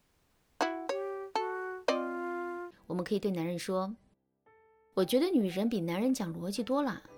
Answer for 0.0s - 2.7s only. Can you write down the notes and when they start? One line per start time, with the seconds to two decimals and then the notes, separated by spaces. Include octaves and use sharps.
0.61 E4 F#4
0.89 G4 C#5
1.35 F#4 A4
1.88 C4 F4 D5 D#5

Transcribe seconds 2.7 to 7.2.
我们可以对男人说：“我觉得女人比男人讲逻辑多了。